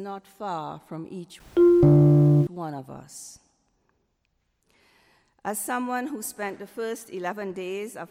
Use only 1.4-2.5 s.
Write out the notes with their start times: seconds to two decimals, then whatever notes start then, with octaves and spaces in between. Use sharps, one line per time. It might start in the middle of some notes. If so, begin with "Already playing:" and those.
1.57 F4
1.83 D3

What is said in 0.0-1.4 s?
not far from each